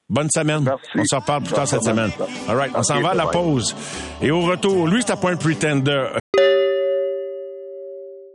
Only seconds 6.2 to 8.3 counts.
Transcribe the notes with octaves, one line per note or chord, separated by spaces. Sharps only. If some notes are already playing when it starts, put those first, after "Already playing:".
G4 C#5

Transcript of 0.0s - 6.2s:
Bonne semaine. Merci. On s'en reparle plus tard cette semaine. All right, on s'en va à la pause. Et au retour, lui, c'était pas un pretender.